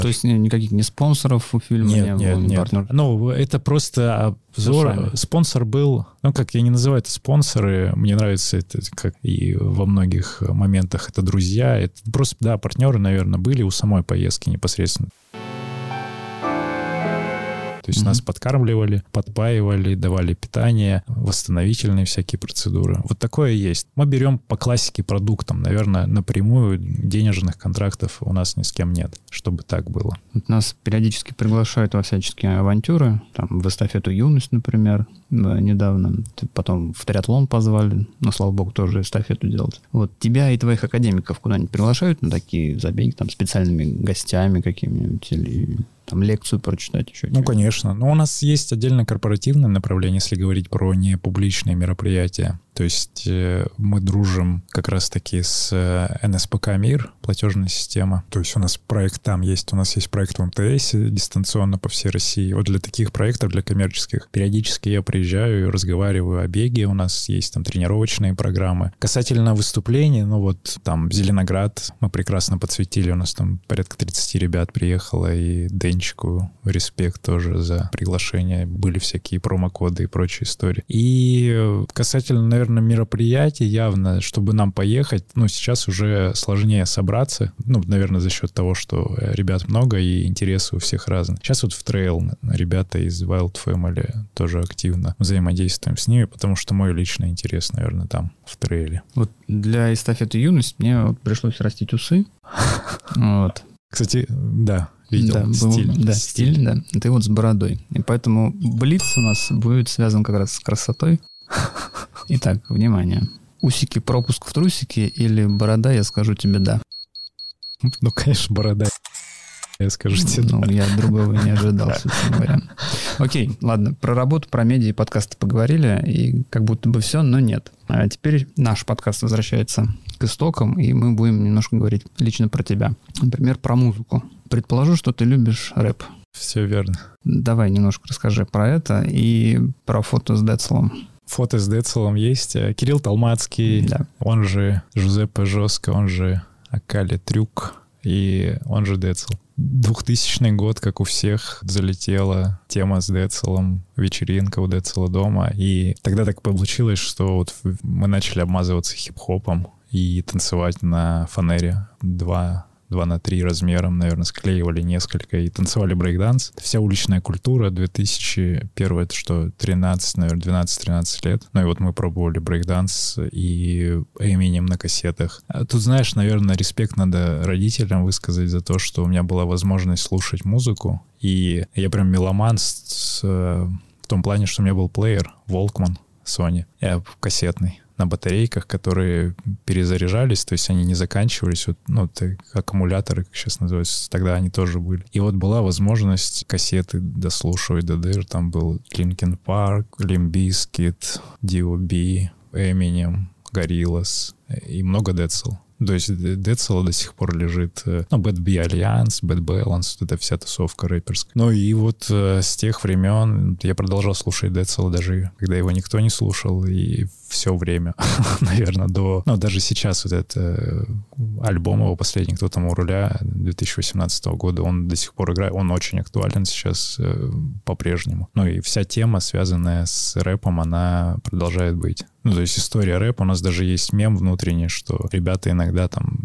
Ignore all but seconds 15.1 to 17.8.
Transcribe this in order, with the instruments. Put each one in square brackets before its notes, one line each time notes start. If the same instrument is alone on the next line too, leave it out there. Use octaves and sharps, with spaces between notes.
[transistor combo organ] A2 F#3 A3 [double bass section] C3
[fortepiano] G5
[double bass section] E2 [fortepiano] D4 E4 D6 [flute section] C5 F#5 G#5
[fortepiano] G#3 E5